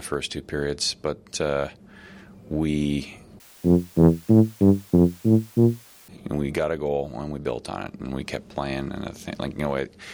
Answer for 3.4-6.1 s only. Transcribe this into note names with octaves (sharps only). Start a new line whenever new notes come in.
F2
E2
A2
G2
F2
A2
A#2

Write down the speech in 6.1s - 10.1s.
we got a goal and we built on it and we kept playing. And I think, like you know, it,